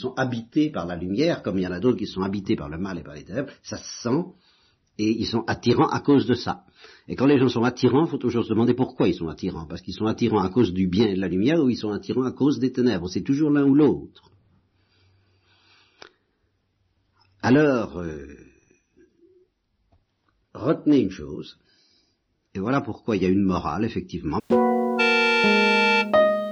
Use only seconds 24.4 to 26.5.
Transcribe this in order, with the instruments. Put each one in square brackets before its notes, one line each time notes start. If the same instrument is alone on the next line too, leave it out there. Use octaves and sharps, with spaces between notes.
[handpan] A#3 F#4 B4
[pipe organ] A#4 A5
[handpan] G#3
[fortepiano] D#5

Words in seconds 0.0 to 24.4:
sont habités par la lumière, comme il y en a d'autres qui sont habités par le mal et par les ténèbres, ça se sent, et ils sont attirants à cause de ça. Et quand les gens sont attirants, il faut toujours se demander pourquoi ils sont attirants, parce qu'ils sont attirants à cause du bien et de la lumière, ou ils sont attirants à cause des ténèbres, c'est toujours l'un ou l'autre. Alors, euh, retenez une chose, et voilà pourquoi il y a une morale, effectivement,